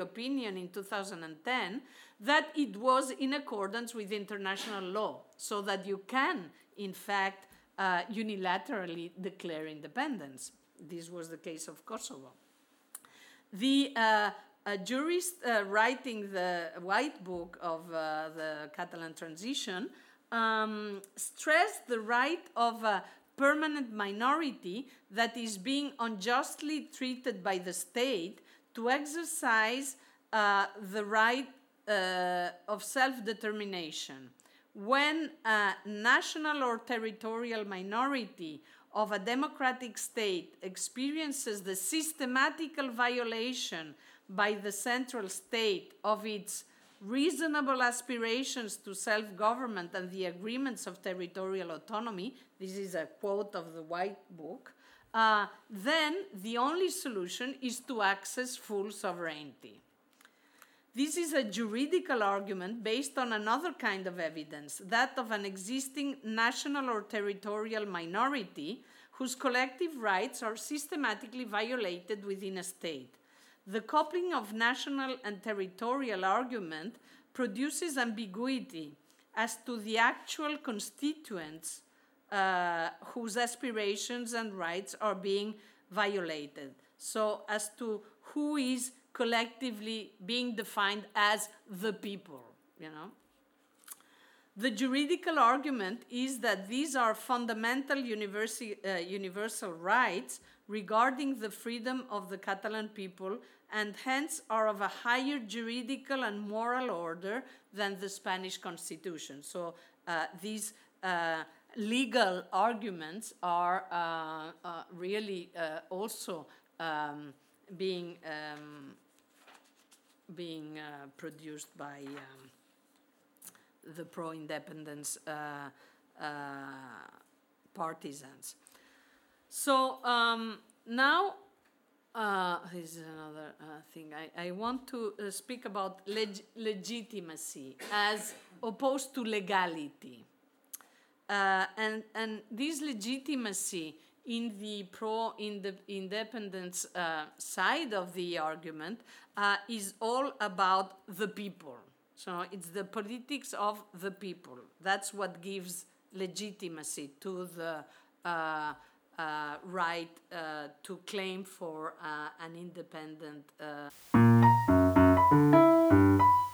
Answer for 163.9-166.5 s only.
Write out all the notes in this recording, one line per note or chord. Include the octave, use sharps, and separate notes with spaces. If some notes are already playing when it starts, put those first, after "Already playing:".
A#2
A#5
F#2
F#2
B5
D3
E4
G2
B5